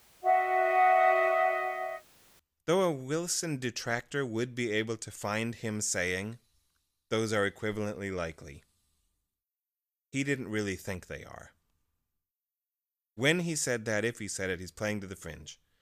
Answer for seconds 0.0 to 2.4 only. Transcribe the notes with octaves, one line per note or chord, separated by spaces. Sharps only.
F#4 D#5 E5 F#5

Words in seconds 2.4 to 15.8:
though a Wilson detractor would be able to find him saying those are equivalently likely, he didn't really think they are. When he said that, if he said it, he's playing to the fringe.